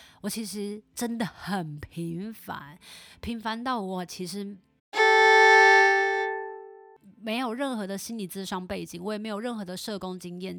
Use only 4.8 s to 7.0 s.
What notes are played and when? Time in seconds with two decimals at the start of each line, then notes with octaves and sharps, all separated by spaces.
4.94 G4 A4